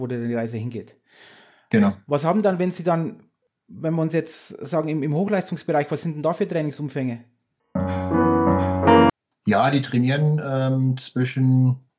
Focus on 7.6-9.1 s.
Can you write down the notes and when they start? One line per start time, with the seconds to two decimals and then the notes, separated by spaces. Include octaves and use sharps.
7.75 F#2
8.11 E3 B3
8.47 F#2
8.83 C#3 E3 A#3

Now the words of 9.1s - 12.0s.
Ja, die trainieren ähm, zwischen